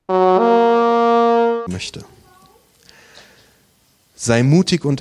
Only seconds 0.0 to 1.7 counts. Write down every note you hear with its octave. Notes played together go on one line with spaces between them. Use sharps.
F#3
A#3